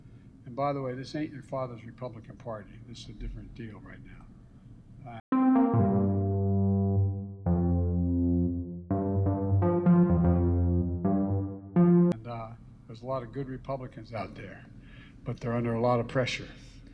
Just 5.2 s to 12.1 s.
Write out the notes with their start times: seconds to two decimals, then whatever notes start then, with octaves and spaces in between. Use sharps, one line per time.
5.32 C4
5.55 A#3
5.73 A#2
5.79 G2
7.46 F2
8.90 G2
9.26 G2
9.62 F3
9.86 F3
10.09 F2
10.24 F2
11.04 G2
11.76 F3